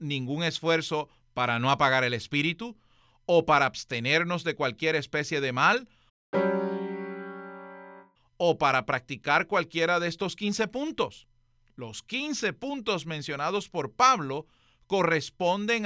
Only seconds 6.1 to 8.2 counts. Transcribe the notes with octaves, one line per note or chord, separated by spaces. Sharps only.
F#3 G3 C#4 G4